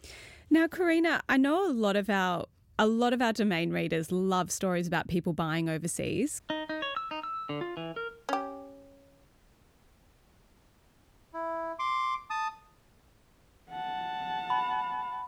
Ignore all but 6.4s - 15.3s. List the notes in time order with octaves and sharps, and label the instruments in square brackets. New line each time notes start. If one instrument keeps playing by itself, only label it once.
[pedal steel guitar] D#4
D#4
C#5
E6
D#4
E6
D3
F4
E3
A#4
[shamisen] C#4 G4
[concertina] E4
C6 D6
A5 D#6
[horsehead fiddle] F#5 A5
[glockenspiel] B5